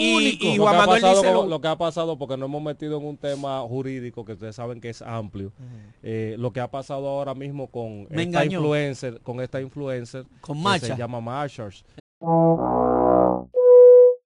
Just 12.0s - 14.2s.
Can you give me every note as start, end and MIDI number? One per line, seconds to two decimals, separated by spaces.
12.24 12.51 52
12.56 13.36 35
13.57 14.08 71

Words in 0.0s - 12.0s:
y que Juan ha Manuel pasado dice con- lo- lo que ha pasado porque no hemos metido en un tema jurídico que ustedes saben que es amplio Eh, lo que ha pasado ahora mismo con Me esta engañó. influencer con esta influencer Con que se llama Mashers